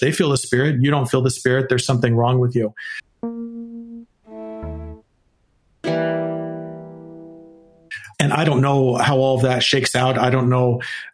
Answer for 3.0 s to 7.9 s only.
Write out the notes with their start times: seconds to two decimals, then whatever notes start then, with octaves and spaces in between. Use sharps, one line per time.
3.23 A#3
4.28 A3 E4
4.63 D#2
5.84 E3 G3 A#3 E4